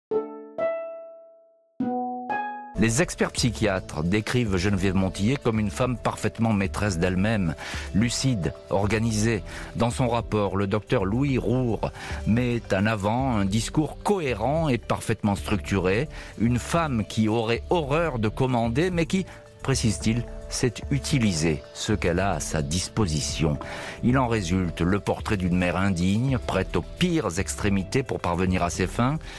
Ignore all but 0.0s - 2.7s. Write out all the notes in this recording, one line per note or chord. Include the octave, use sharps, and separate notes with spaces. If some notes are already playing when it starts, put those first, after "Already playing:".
A4
E5
B3
G#5